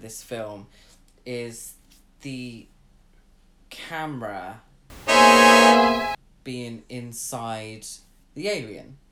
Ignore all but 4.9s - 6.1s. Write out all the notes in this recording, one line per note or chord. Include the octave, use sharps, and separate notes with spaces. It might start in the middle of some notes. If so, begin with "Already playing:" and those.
A#3 B3 D#4 G#4 C5 C#5 E5 G#5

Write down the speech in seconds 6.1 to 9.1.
being inside the alien.